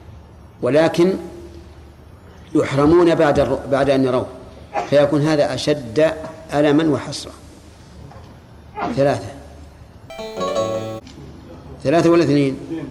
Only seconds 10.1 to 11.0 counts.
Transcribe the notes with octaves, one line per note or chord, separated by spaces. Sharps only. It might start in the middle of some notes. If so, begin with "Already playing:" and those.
Already playing: E5 G5
A3
F#2 C#5
D5
A2 C#5 E5
A2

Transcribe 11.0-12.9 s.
ثلاثة ولا اثنين؟